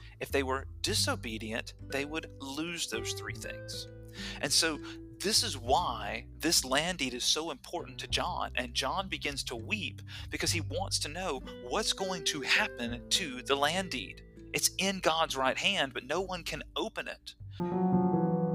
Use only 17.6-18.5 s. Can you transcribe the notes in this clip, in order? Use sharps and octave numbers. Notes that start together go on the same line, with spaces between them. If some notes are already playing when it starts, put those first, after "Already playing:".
Already playing: F3
F#3
F3
E3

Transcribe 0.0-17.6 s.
If they were disobedient, they would lose those three things. And so this is why this land deed is so important to John. And John begins to weep because he wants to know what's going to happen to the land deed. It's in God's right hand, but no one can open it.